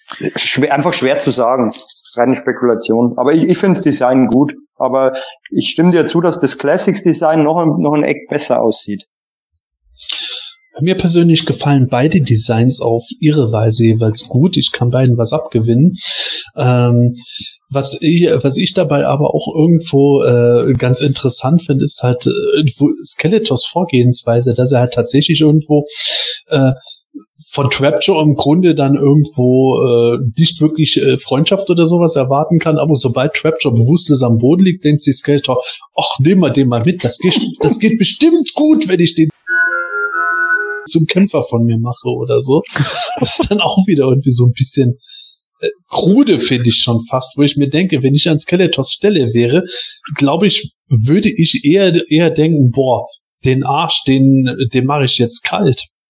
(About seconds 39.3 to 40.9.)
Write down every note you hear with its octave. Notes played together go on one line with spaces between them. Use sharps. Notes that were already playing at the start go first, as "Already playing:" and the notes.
F4 F#6 G#6
C5 F6 G6
G#4 F6 G6
F4 E6 F#6
F4
G#4